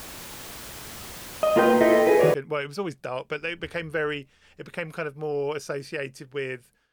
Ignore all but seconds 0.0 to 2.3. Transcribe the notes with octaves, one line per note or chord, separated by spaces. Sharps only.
D#5
A#3 F4 A#4 B4 G5
E4 F4 A4 D#5 E5
G#4 B4
D#3 F#4 C#5 D5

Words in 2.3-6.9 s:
And well, it was always dark, but they became very. It became kind of more associated with